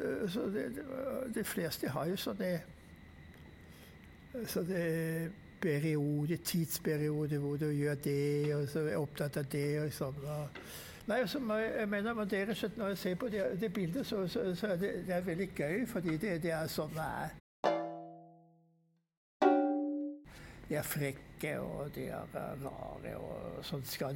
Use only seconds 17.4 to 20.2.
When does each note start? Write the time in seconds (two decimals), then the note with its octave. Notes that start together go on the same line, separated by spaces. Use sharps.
17.64 E3 D5 F5
19.42 C#4 D4 F#4 G4 C#5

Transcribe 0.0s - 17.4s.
altså, det, De fleste har jo sånne så det periode, tidsperiode hvor du gjør det, og så er opptatt av det og sånn. Nei, altså, jeg mener, med dere, Når jeg ser på det, det bildet, så, så, så er det, det, er veldig gøy, fordi det, det er sånn